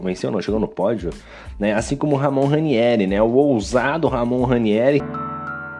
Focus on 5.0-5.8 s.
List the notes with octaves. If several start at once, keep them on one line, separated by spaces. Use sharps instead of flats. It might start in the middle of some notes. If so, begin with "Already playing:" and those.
Already playing: E2 D3 A3
E6
F6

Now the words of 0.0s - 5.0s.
venceu não, chegou no pódio, né? Assim como o Ramon Ranieri, né? O ousado Ramon Ranieri